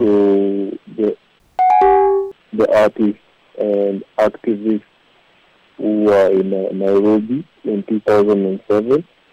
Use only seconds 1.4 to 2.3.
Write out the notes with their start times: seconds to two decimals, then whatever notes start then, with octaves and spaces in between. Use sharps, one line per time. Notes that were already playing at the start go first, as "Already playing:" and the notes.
1.59 F#5
1.70 G#5
1.81 G4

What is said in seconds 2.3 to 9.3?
the artists and activists who were in uh, Nairobi in 2007,